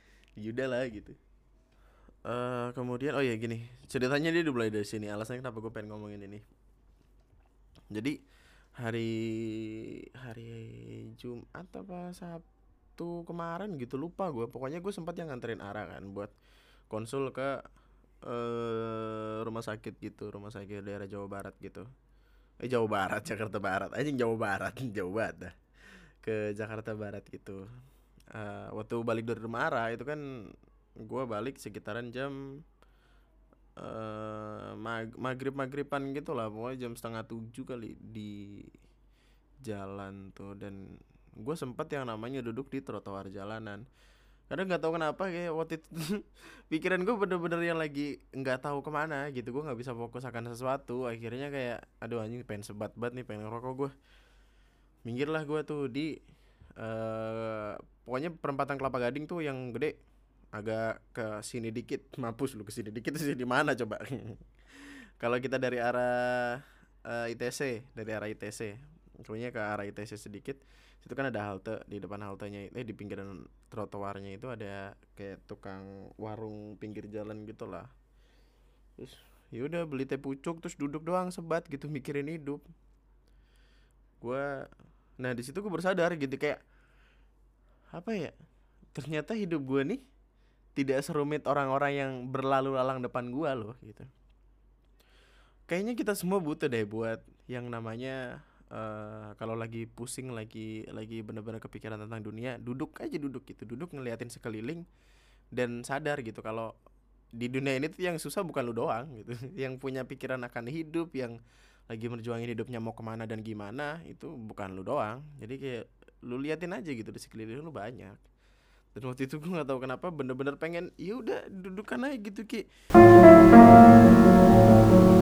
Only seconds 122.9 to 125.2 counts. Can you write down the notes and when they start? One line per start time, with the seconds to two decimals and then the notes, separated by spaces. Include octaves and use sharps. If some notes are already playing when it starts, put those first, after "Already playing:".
122.94 A2 F4
123.16 F#3
123.23 E4
123.38 F#3
123.52 A#3
123.60 A2
123.81 A2
124.04 F#3
124.25 F#3
124.47 A2
124.68 A2
124.90 F#3